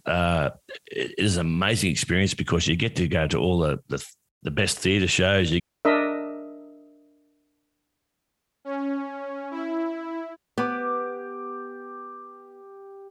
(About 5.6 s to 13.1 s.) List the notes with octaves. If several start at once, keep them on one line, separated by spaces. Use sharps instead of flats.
D4 A#4 D#5 E5
C#4
E4
B3 G4 D6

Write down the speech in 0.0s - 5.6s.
uh, it is an amazing experience because you get to go to all the, the, the best theatre shows, you